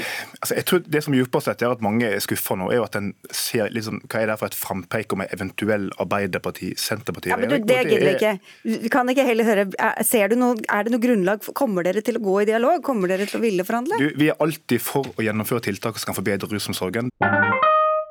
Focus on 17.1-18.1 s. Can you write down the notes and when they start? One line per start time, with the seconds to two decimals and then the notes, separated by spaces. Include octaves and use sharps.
17.22 G#2 G3 F4
17.33 D4
17.42 A#4
17.52 C5
17.63 D#5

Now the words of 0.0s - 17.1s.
Altså, jeg tror Det som dypest sett gjør at mange er skuffa nå, er jo at en ser liksom, hva er det for et frampeik om en eventuell Arbeiderparti-Senterparti-regjering. Ja, men du, det gidder vi ikke. Vi kan ikke heller høre, ser du noe, Er det noe grunnlag? for, Kommer dere til å gå i dialog? Kommer dere til å ville forhandle? Du, vi er alltid for å gjennomføre tiltak som kan forbedre rusomsorgen.